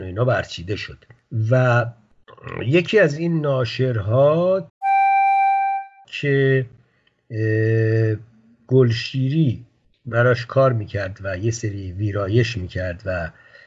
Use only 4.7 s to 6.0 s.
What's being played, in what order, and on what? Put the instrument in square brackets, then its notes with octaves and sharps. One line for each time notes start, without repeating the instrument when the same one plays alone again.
[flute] G5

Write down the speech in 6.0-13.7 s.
که گلشیری براش کار می‌کرد و یه سری ویرایش می‌کرد و